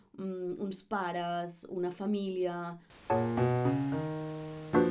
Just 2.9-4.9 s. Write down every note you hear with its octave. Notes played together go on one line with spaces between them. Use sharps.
A#2 G#4 C#5 F#5 A5
B2
C#3
D#3
F3 A#3 D4 F#4 B4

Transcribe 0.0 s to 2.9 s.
um, uns pares, una família,